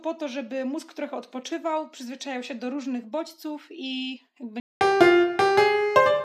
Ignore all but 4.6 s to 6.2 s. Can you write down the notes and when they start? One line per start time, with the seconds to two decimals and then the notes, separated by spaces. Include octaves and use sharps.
4.81 G4
5.01 F4
5.39 G4
5.57 G#4
5.96 C5
6.06 D5